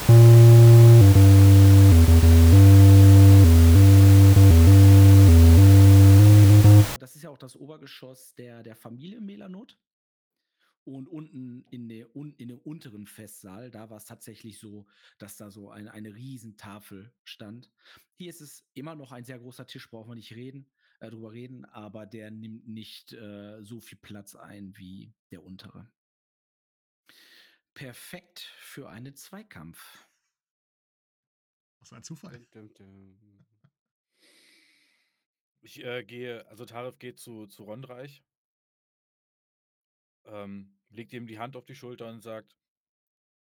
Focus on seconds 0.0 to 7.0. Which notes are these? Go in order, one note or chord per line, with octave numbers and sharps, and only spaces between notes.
A#2
G2
G2
E2
E2
E2
G2
E2
G2
G2
E2
G2
E2
G2
G#2
G2
G#2
G#2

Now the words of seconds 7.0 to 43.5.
das ist ja auch das Obergeschoss der, der Familie Melanot. Und unten in, der, un, in dem unteren Festsaal, da war es tatsächlich so, dass da so eine, eine Riesentafel stand. Hier ist es immer noch ein sehr großer Tisch, brauchen wir nicht reden, äh, drüber reden, aber der nimmt nicht äh, so viel Platz ein wie der untere. Perfekt für einen Zweikampf. Was ein Zufall. Dum, dum, dum. Ich äh, gehe, also Tarif geht zu, zu Rondreich, ähm, legt ihm die Hand auf die Schulter und sagt,